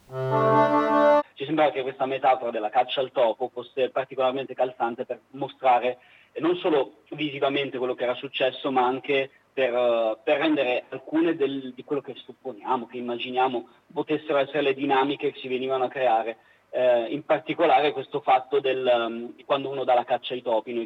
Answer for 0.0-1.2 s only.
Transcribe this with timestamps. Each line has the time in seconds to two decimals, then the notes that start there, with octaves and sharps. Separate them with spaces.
0.10 C3
0.31 A3 D4
0.52 D4
0.71 A3 D4
0.92 D4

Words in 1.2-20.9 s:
Ci sembrava che questa metafora della caccia al topo fosse particolarmente calzante per mostrare eh, non solo visivamente quello che era successo, ma anche per, per rendere alcune del, di quello che supponiamo, che immaginiamo potessero essere le dinamiche che si venivano a creare. Eh, in particolare questo fatto del, um, quando uno dà la caccia ai topi, noi